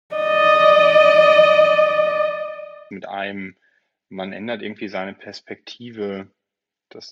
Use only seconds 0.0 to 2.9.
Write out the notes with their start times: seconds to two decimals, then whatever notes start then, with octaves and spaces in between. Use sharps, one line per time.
0.15 D5 D#5